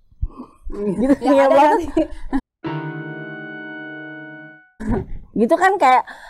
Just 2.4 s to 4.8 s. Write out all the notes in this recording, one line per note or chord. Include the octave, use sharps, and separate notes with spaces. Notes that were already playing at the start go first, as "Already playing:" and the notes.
D3 D#3 A3 D#4 E4 G4 F#5 A#5